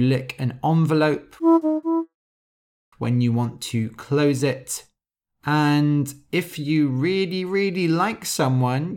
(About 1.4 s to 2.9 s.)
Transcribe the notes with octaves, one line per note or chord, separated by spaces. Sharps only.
E4
D#4
E4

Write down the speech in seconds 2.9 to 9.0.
when you want to close it, and if you really, really like someone,